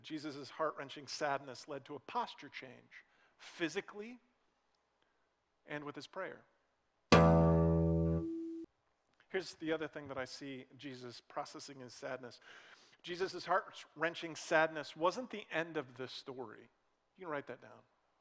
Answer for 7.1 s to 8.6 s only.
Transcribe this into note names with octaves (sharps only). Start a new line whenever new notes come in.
E2